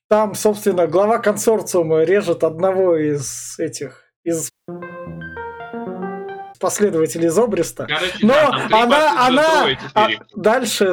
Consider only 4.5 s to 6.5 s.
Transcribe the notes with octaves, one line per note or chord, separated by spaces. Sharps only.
F3
C5
E2
G6
A#4
F5
A#3
F#3
G4
G5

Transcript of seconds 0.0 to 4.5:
Там, собственно, глава консорциума режет одного из этих из